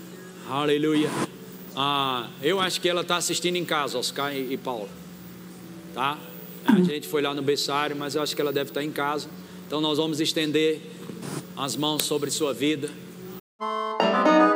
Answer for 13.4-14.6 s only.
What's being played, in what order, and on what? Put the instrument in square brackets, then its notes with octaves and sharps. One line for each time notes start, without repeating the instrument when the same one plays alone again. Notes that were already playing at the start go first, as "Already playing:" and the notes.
[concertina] A3 C6
[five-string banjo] G3 A3 A#5 [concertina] E4
[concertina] B3 C4 G4
[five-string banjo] F#3 D#4 [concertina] B3 D#5 A#5
[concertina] G#4 B4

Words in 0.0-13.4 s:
Aleluia. Ah, eu acho que ela está assistindo em casa, Oscar e, e Paulo. Tá? A gente foi lá no berçário, mas eu acho que ela deve estar em casa. Então nós vamos estender as mãos sobre sua vida.